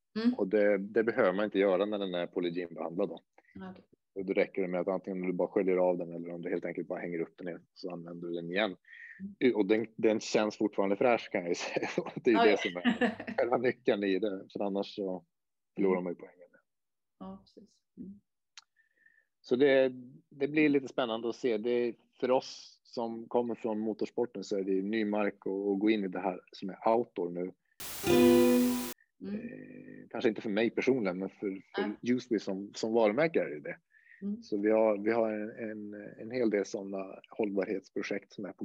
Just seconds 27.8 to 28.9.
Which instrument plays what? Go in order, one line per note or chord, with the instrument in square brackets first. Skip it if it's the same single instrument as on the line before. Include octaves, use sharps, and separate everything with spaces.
[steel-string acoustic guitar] G4
F4
B3
B4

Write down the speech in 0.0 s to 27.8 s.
Mm. Och det, det, behöver man inte göra när den är polygenbehandlad. Då. Okay. Och då räcker det med att antingen du bara sköljer av den eller om du helt enkelt bara hänger upp den igen så använder du den igen. Mm. Och den, den känns fortfarande fräsch kan jag ju säga. Det är ju det som är själva nyckeln i det, för annars så förlorar man ju poängen. Ja, precis. Mm. Så det, det blir lite spännande att se. Det för oss som kommer från motorsporten så är det ny mark att gå in i det här som är outdoor nu.